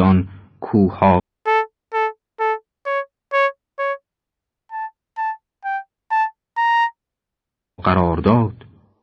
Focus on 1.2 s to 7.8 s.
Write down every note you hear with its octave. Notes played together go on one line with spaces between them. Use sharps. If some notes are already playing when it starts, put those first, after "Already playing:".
A4
A4
A4
C#5
C#5
C#5
A5
A5
G5
A5
A#5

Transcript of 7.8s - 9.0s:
قرار داد